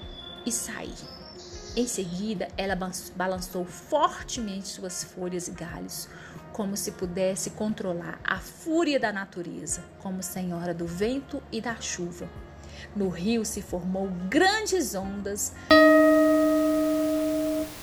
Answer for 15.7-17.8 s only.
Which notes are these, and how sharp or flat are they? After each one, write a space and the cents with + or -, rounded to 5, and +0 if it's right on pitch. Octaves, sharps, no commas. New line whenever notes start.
D#4 -45 D#5 +20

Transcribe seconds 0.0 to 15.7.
e sair. Em seguida, ela balançou fortemente suas folhas e galhos, como se pudesse controlar a fúria da natureza, como senhora do vento e da chuva. No rio se formou grandes ondas,